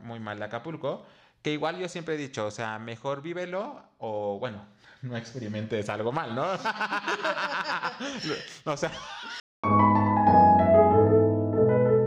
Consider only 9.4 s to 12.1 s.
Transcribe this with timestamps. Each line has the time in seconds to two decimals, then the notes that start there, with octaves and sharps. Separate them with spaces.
9.64 G#2 G#3 B3 C#6
9.79 B5
9.95 A5
10.06 B5
10.17 G#5
10.27 F#2 E3 G#3 B3 G#5
10.59 E5
10.74 G#4
10.90 G#2 E3 B3 A4
11.06 A4
11.53 B2 G#3 B3 A4
11.69 B4
11.85 A4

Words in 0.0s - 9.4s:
muy mal de Acapulco. Que igual yo siempre he dicho, o sea, mejor vívelo o bueno, no experimentes algo mal, ¿no? o sea,